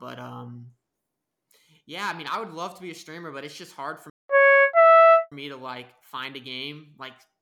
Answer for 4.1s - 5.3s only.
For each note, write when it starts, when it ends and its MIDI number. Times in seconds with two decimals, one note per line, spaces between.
4.32 4.65 73
4.76 5.19 76